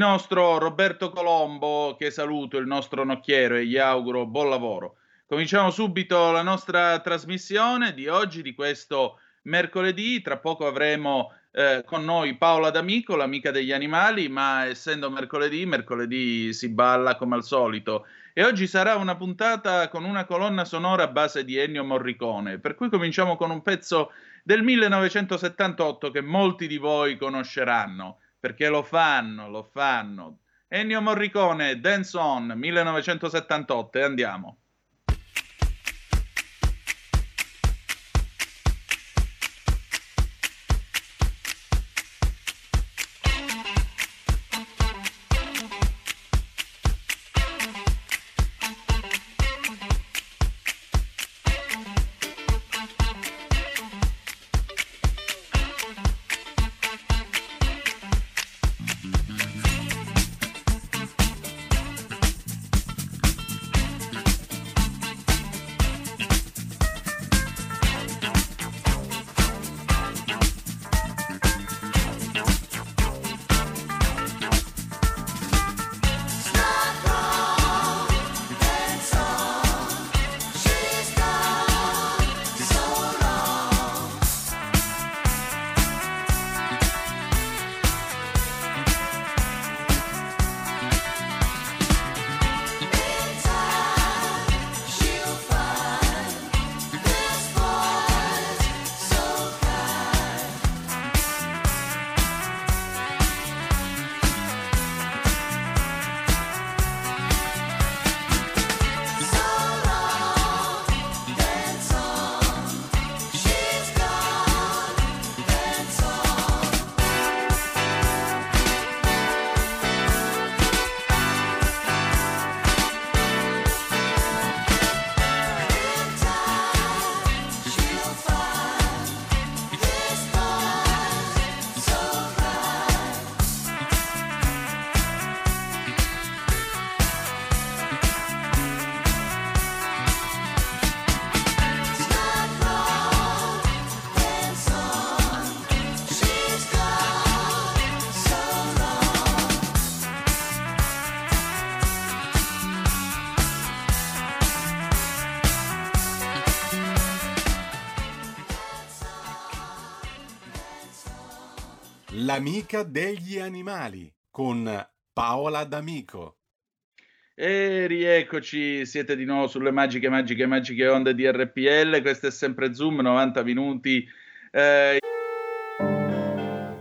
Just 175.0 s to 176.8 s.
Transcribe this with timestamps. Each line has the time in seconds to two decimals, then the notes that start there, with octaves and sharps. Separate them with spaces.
175.03 G4 A4 A#4
175.79 G#2 D3 G3 D5
176.09 C3 A#3 E4
176.38 F3 C4 D4 A4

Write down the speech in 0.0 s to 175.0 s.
nostro Roberto Colombo, che saluto, il nostro nocchiero e gli auguro buon lavoro. Cominciamo subito la nostra trasmissione di oggi, di questo mercoledì. Tra poco avremo eh, con noi Paola D'Amico, l'amica degli animali, ma essendo mercoledì, mercoledì si balla come al solito. E oggi sarà una puntata con una colonna sonora a base di Ennio Morricone, per cui cominciamo con un pezzo del 1978 che molti di voi conosceranno, perché lo fanno, lo fanno. Ennio Morricone, Dance On, 1978, e andiamo. L'amica degli animali con Paola D'Amico. E rieccoci, siete di nuovo sulle magiche, magiche, magiche onde di RPL. Questo è sempre Zoom, 90 minuti eh,